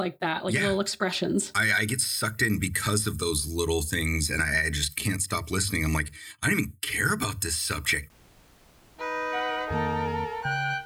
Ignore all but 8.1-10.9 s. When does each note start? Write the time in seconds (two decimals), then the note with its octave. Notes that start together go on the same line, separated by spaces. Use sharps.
8.99 D#4 B4
9.32 F#5
9.70 F2 D#3 A#3 A4 A#4
10.45 C#3 G5 F#6